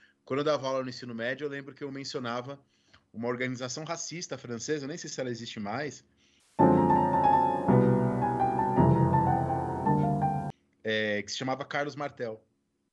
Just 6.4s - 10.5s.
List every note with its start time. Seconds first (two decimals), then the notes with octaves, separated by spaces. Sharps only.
6.59 F#2 D3 F3 G#3 C4 A5
6.77 A#5
6.90 A5
6.96 A#5
7.13 A5
7.24 G#5
7.33 A5
7.68 C2 B2 G3 B3
8.22 G#5
8.40 G5
8.58 A5
8.76 F#1 F2 C3 E3 G3 A#5
8.95 A#5
9.13 A5
9.27 F#5
9.30 G5
9.49 G5
9.67 A#5
9.86 D2 D3 G3 A#3 A5
10.03 F5
10.22 G5